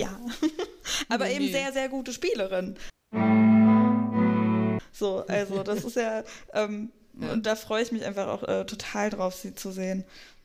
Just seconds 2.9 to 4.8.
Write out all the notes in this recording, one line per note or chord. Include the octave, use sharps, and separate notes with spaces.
A2 G3 A3
B3
A2 F#3 A3 B3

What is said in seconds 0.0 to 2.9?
Ja. aber eben sehr, sehr gute Spielerin.